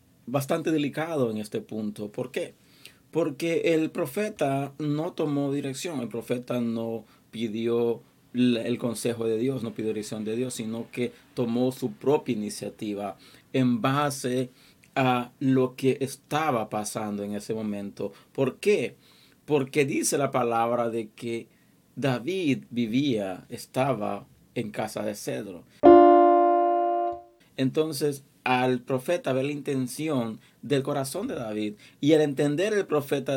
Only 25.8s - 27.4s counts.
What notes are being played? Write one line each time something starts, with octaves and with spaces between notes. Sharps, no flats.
D4 F4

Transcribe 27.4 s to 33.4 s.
Entonces, al profeta ver la intención del corazón de David y al entender el profeta